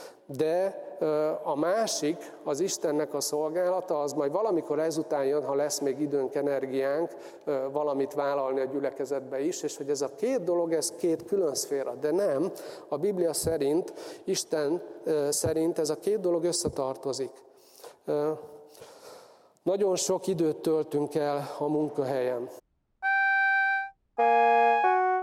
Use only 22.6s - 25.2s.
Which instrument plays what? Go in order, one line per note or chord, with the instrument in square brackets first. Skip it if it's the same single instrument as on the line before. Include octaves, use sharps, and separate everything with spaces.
[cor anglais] G5
[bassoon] A#3 [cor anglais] G#5
[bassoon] F#4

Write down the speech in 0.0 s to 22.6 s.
de a másik, az Istennek a szolgálata, az majd valamikor ezután jön, ha lesz még időnk, energiánk, valamit vállalni a gyülekezetbe is, és hogy ez a két dolog, ez két külön szféra. De nem, a Biblia szerint, Isten szerint ez a két dolog összetartozik. Nagyon sok időt töltünk el a munkahelyen.